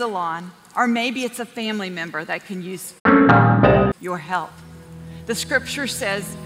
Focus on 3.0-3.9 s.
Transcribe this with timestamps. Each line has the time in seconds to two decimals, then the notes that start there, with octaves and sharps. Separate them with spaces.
3.05 A3 A#3 C4 C#4
3.29 A#2 D#3 F3 G3
3.63 C2 G#3 D5 G5 A5 A#5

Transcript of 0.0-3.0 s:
the lawn, or maybe it's a family member that can use